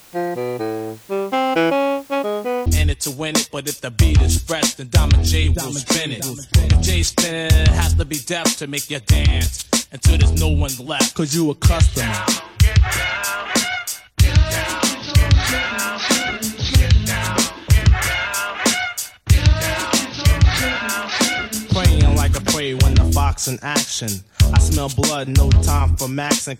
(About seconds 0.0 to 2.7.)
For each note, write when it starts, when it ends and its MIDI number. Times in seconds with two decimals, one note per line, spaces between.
0.14 0.33 53
0.36 0.54 47
0.59 0.91 45
1.10 1.26 55
1.32 1.51 60
1.55 1.69 52
1.71 1.96 61
2.11 2.23 61
2.23 2.39 56
2.45 2.62 59